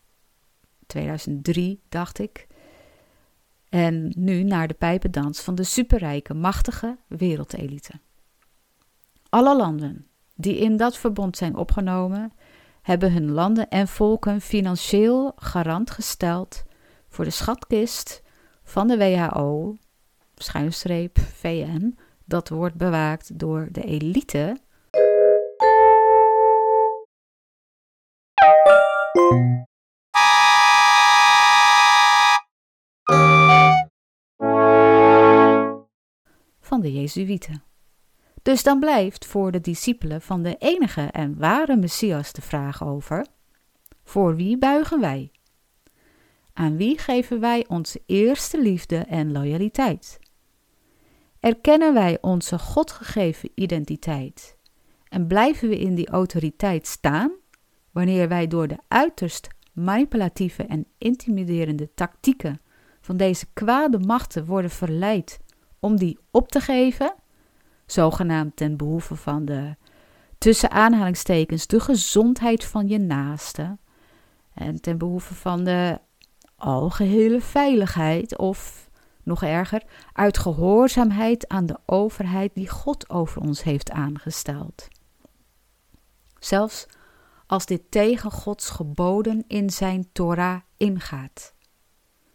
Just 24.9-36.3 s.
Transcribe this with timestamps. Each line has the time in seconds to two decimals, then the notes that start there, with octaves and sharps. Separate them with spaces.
24.94 G#4 B4 C5 D#5
25.60 A4 C5 A5
28.38 D#5 G5
28.66 D5 D6 F6
29.15 F4 C5 C6
29.31 B2
30.15 G#5 A#5 B5 D6 D#6
33.09 D#2 C#4 D6
33.48 F#5
34.42 A2 A3 C#4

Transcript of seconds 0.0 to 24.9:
2003, dacht ik. En nu naar de pijpendans van de superrijke, machtige wereldelite. Alle landen die in dat verbond zijn opgenomen, hebben hun landen en volken financieel garant gesteld voor de schatkist van de WHO, schuinstreep VN, dat wordt bewaakt door de elite